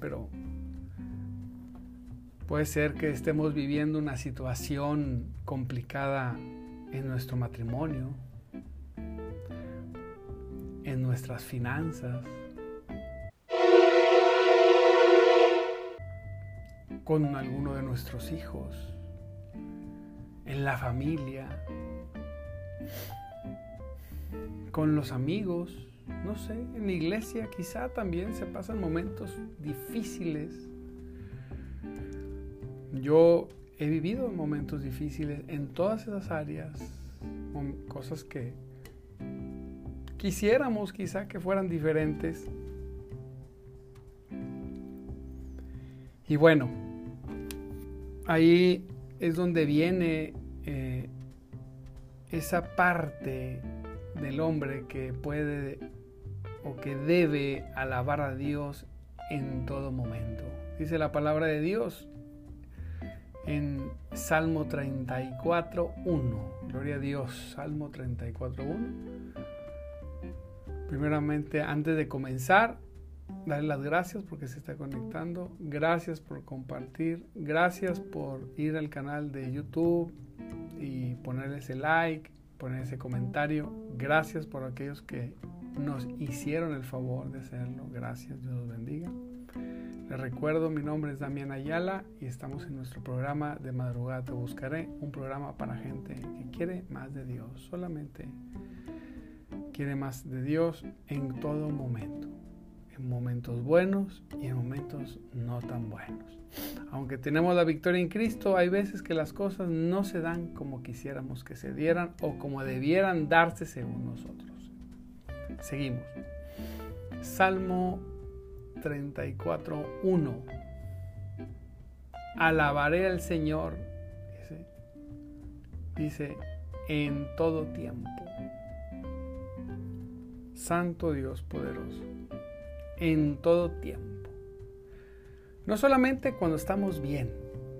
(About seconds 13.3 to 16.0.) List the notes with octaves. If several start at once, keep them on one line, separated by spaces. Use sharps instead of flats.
F4 F#4 A#4 B4 E5